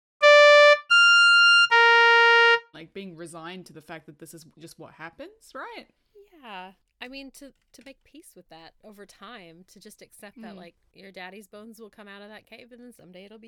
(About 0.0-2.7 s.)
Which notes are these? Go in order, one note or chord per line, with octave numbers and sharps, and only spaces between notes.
D5
F6
A#4